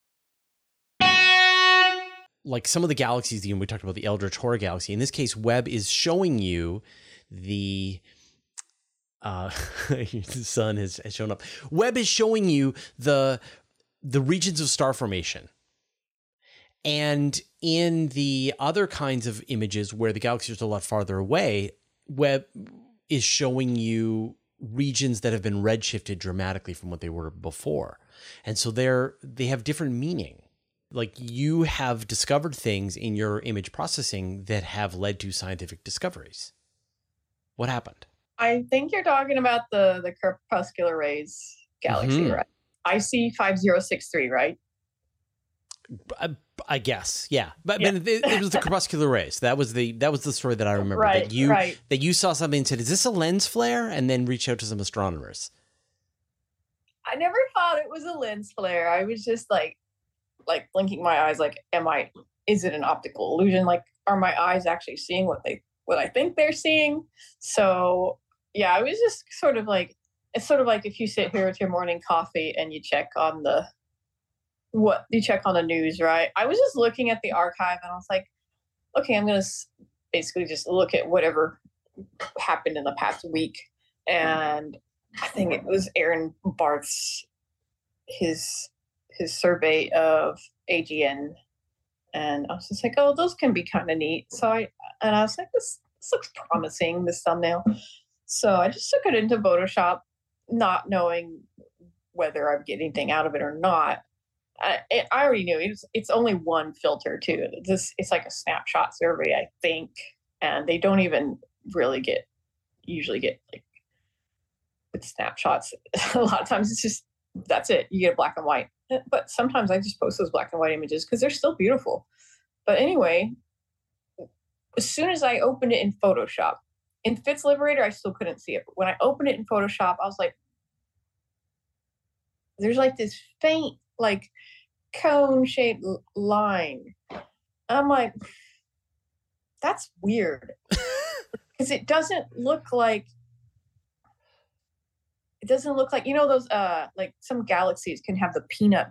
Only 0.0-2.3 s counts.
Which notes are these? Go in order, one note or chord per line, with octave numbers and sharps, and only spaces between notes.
F#4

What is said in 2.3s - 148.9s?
like some of the galaxies. You know, we talked about the Eldritch Horror Galaxy. In this case, Webb is showing you the uh, the sun has, has shown up. Webb is showing you the the regions of star formation. And in the other kinds of images where the galaxy is a lot farther away, Webb is showing you regions that have been redshifted dramatically from what they were before. And so they're they have different meaning. Like you have discovered things in your image processing that have led to scientific discoveries. What happened? I think you're talking about the the crepuscular rays galaxy, mm-hmm. right? IC five zero six three, right? I, I, guess, yeah, but yeah. it, it, was the crepuscular rays. That was the that was the story that I remember. Right, that you right. that you saw something and said, "Is this a lens flare?" And then reach out to some astronomers. I never thought it was a lens flare. I was just like, like blinking my eyes, like, "Am I? Is it an optical illusion? Like, are my eyes actually seeing what they what I think they're seeing?" So yeah, I was just sort of like it's sort of like if you sit here with your morning coffee and you check on the what you check on the news, right? I was just looking at the archive and I was like, okay, I'm to basically just look at whatever happened in the past week. And I think it was Aaron Barth's his his survey of AGN, and I was just like, oh, those can be kind of neat. So I and I was like, this, this looks promising. This thumbnail. So I just took it into Photoshop, not knowing whether I'd get anything out of it or not. I, I already knew it's it's only one filter too. This it's like a snapshot survey, I think, and they don't even really get usually get like with snapshots. a lot of times it's just that's it. You get black and white, but sometimes I just post those black and white images because they're still beautiful. But anyway, as soon as I opened it in Photoshop, in Fits Liberator, I still couldn't see it. But when I opened it in Photoshop, I was like, there's like this faint, like cone shaped line. I'm like, that's weird. Because it doesn't look like it doesn't look like you know those uh like some galaxies can have the peanut